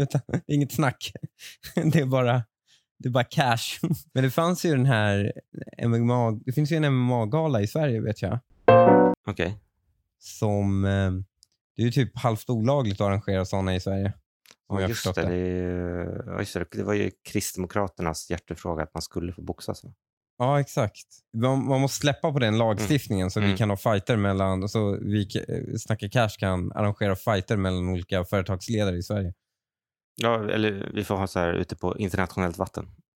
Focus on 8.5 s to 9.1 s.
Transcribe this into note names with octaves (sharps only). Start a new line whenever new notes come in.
A#2 C5
F#3 B3 D4